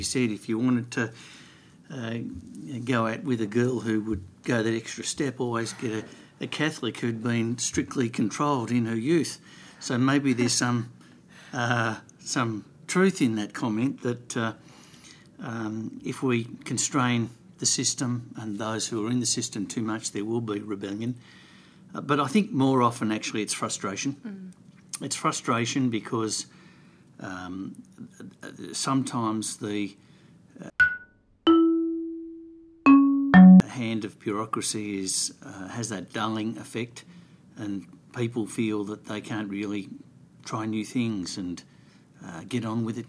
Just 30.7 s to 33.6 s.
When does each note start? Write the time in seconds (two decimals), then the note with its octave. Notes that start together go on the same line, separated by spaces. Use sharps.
30.80 F#6
31.47 E4
32.86 C#4
33.34 F#3